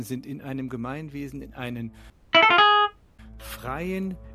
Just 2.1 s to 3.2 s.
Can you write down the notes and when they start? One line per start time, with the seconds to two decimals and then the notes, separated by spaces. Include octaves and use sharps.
2.35 E4
2.43 A4
2.50 F4
2.58 G#4